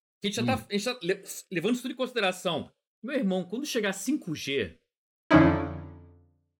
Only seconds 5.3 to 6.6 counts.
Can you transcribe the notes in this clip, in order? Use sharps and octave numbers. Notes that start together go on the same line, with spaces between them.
F2 D3 F3 C#4 D#4 E4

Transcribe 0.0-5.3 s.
Que a gente já tá, a gente tá le- levando isso tudo em consideração. Meu irmão, quando chegar 5G.